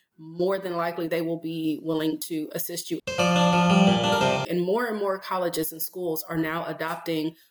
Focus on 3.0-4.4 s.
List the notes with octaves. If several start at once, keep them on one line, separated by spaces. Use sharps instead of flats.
C5
F3 D5
D4
F3
G3
A#2
D4
A#4
C3 C5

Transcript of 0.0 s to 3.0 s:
More than likely, they will be willing to assist you.